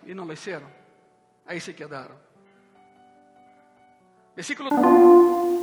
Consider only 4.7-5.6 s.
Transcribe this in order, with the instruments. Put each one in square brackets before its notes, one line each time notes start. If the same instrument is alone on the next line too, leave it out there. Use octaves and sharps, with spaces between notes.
[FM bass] D4
B3
F4